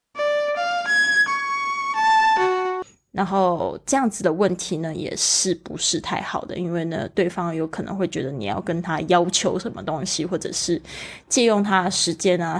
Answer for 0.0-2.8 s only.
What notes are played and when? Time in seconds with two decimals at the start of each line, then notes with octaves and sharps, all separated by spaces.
0.16 D5
0.57 F5
0.87 G#6
1.29 C#6
1.96 A5
2.39 F#4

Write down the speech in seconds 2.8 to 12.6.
然后这样子的问题呢，也是不是太好的？因为呢，对方有可能会觉得你要跟他要求什么东西，或者是借用他的时间啊。